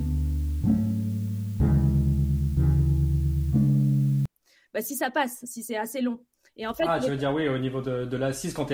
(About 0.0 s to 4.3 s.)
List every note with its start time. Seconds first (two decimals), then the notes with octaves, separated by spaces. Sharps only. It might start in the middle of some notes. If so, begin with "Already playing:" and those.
Already playing: D2 D3 B3
0.63 G#2 F#3 A3 C#4
1.60 D2 C#3 E3 G#3
2.56 D2 C#3 E3
3.53 C#3 G#3 D4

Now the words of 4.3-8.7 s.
bah, si ça passe, si c'est assez long. Et en fait, ah, tu veux dire oui, au niveau de, de l'assise quand tu